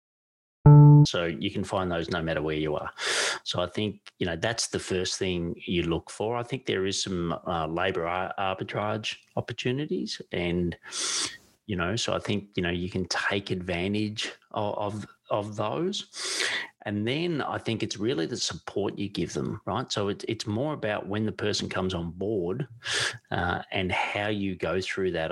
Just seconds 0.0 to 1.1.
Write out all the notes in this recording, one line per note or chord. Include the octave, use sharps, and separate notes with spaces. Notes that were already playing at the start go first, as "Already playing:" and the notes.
D3